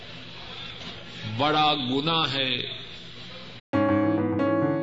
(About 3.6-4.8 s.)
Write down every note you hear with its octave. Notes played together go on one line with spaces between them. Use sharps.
G#2 C#4
G#2
E3
G#2 B3
G#2
C#4
E3
D3